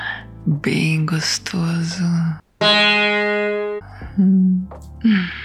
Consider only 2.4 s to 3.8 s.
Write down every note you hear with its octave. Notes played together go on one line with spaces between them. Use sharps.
G#3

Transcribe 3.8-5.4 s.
Hum.